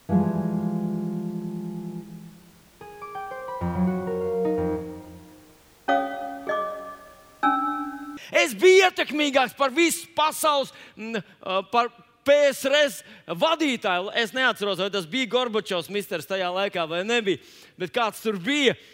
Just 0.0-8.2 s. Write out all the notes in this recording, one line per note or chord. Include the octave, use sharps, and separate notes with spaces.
E3 F3 G3 G#3
G#4
D6
G5
C5
B5
F2
F#3
F#4
A#4
F5
D#4
F2
C#4 G#4 C#5 F5 D#6
G#4 D#5 D6
C#4 D4 G#5 E6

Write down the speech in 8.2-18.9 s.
Es biju ietekmīgāks par visu pasaules, par PSRS vadītāju. Es neatceros, vai tas bija Gorbačovs, misters tajā laikā vai nebija, bet kāds tur bija.